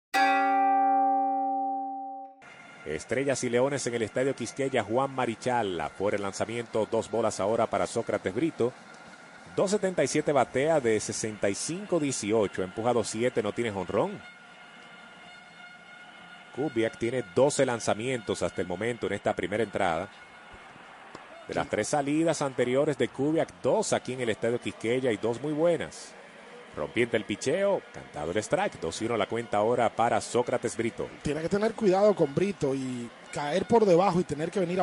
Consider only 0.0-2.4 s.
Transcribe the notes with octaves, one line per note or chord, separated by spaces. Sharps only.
C#4 G4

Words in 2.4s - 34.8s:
Estrellas y Leones en el Estadio Quisqueya, Juan Marichal, afuera el lanzamiento, dos bolas ahora para Sócrates Brito. 2.77 batea de 65-18, empujado 7, no tiene jonrón. Kubiak tiene 12 lanzamientos hasta el momento en esta primera entrada. De las tres salidas anteriores de Kubiak, dos aquí en el Estadio Quisqueya y dos muy buenas. Rompiente el picheo, cantado el strike, 2 1 la cuenta ahora para Sócrates Brito. Tiene que tener cuidado con Brito y caer por debajo y tener que venir a